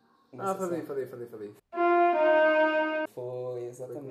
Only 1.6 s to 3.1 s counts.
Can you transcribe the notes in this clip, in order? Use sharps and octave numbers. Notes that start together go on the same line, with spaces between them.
F4
D#4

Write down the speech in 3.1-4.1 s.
Foi, exatamente.